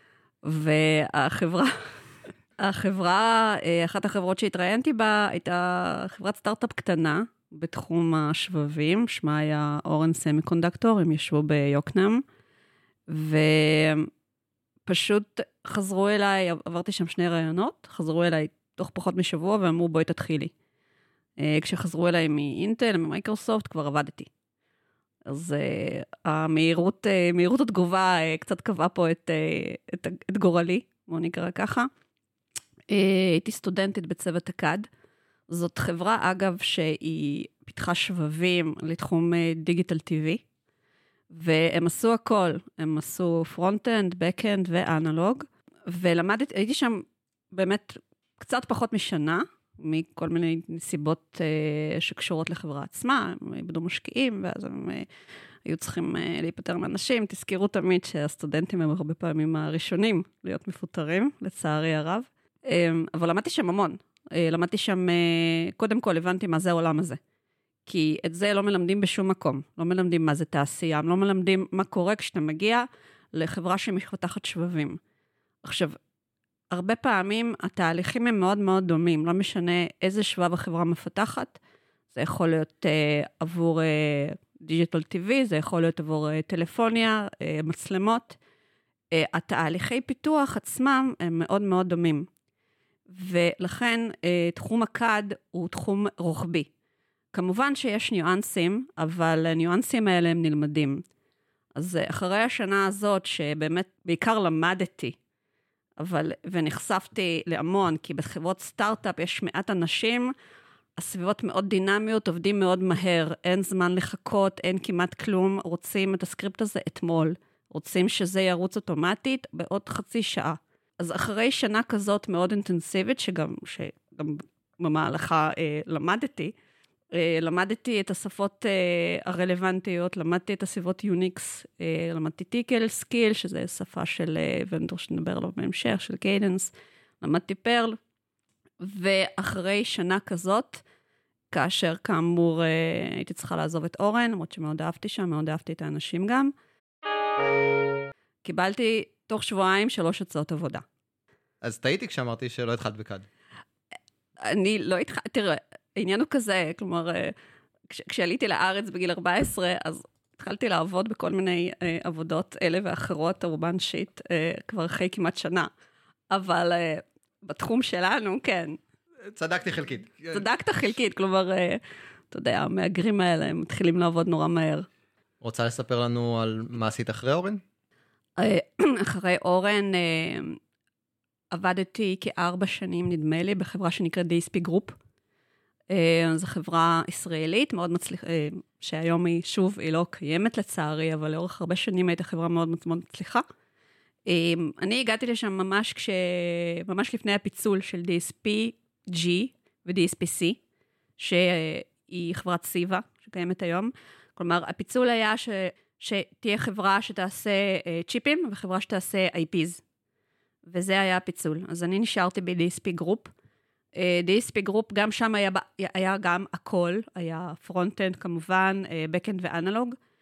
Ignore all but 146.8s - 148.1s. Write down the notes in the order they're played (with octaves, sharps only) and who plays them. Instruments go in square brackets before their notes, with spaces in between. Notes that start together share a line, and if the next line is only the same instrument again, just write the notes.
[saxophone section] D4 D#4 G#4
[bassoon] C#3 [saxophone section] A#4